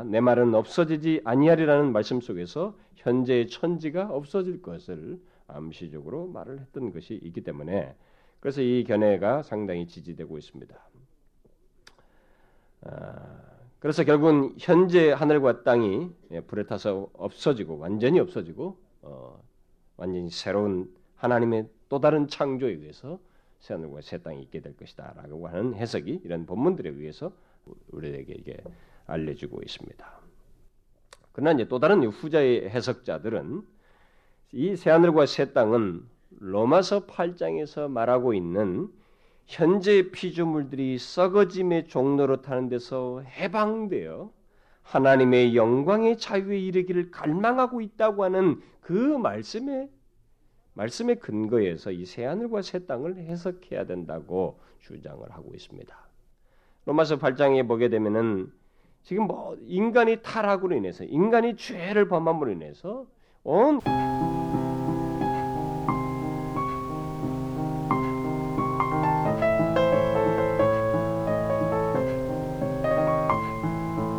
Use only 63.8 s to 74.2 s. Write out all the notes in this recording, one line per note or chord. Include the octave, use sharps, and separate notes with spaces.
C3 G#5
E3
C3
E3
C3 G#5
D#3
C3 C6
D#3
C3 C#6
D#3
C3
D#3
C3 C6
D#3
C3 C#6
C6
D#3
A5
A2 D#5
E5
E3
C5
A2 C#5
A4
E3
C5
A2 C#5
E3
A2 D#5
C#5
E3
A4
C3 C5
D#3
C3 C#5
D#5
C#5
D#3 D#5
C#6
A2 C6
E3
A2